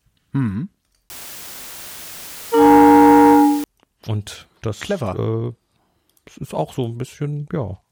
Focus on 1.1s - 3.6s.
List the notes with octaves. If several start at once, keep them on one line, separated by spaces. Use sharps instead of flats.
D4 A#4 G#5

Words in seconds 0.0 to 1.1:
Mhm.